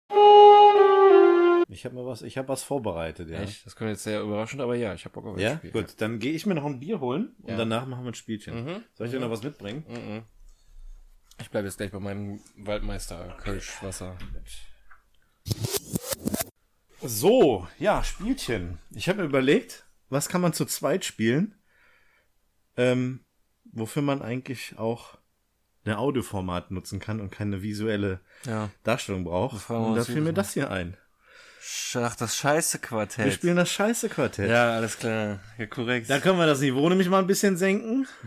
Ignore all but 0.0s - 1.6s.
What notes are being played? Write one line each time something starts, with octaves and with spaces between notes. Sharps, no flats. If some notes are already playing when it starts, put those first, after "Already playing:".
G#4
G4
F4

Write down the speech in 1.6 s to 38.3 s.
Ich habe mal was, ich habe was vorbereitet, ja. Echt? Das kommt jetzt sehr überraschend, aber ja, ich habe Bock auf ein Ja, Spiel. gut. Dann gehe ich mir noch ein Bier holen und Ja. danach machen wir ein Spielchen. Soll ich dir noch was mitbringen? Ich bleibe jetzt gleich bei meinem Waldmeister Kölschwasser. So, ja, Spielchen. Ich habe mir überlegt, was kann man zu zweit spielen, ähm, wofür man eigentlich auch ein Audioformat nutzen kann und keine visuelle Ja. Darstellung braucht. Und da fiel mir das hier ein. Ach, das scheiße Quartett. Wir spielen das scheiße Quartett. ja, alles klar. Ja, korrekt. Da können wir das Niveau nämlich mal ein bisschen senken,